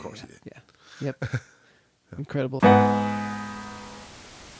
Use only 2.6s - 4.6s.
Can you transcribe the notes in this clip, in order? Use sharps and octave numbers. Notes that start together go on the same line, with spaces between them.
G#2 B3 F#5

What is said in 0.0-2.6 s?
course yeah, he did. Yeah. Yep. Incredible